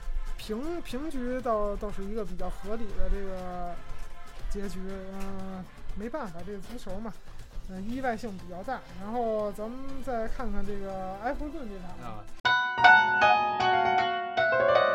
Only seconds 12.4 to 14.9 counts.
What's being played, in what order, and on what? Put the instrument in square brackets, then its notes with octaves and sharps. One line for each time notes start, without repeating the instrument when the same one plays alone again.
[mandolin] F#5 [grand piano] B5
[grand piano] A#5
[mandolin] F#5 [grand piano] A5
[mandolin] D#5 [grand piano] G#5
[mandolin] F#4 [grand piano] F#5
[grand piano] F5
F#5
[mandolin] F#4 [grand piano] F5
[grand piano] E5 [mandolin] F#5
[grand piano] C5
C#5
D5
[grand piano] D#5 [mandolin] F#5